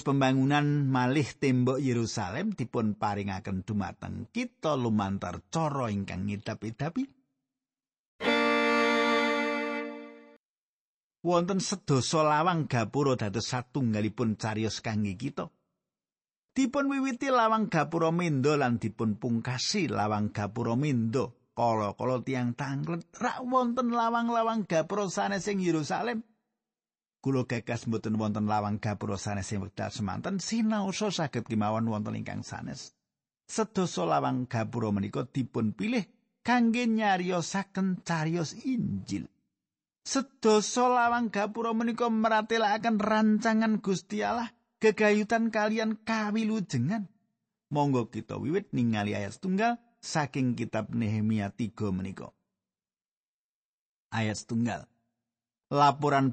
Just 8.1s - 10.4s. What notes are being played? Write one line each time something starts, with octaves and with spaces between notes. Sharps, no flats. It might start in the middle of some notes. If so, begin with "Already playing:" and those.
A#3 D4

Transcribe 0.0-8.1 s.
pembangunan malih tembok Yerusalem dipun paringaken dumateng kita lumantar cara ingkang ngidap-idapi.